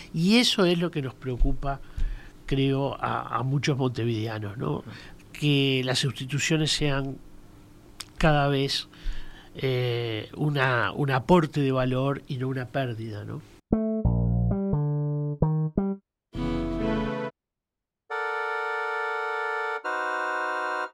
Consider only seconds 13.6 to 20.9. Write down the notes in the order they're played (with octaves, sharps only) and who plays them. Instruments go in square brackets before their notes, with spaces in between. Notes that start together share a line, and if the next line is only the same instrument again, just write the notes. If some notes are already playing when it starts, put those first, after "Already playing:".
[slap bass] A3
A#1
G3
D3
D#3
G3
[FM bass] F1 [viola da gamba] C#3 E3 B3 [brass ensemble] E4
[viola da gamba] C#3 [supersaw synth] A3 B4
[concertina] A4 A#4 D5 F#5
D#4 F#4 B4 C5 F6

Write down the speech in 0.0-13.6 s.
y eso es lo que nos preocupa, creo, a, a muchos montevideanos, ¿no? que las sustituciones sean cada vez eh, una, un aporte de valor y no una pérdida, ¿no?